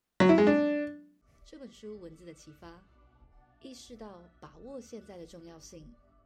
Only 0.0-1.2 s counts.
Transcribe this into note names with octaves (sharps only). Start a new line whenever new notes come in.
F#3
E4
G#3
D4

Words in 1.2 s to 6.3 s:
这本书文字的启发，意识到把握现在的重要性，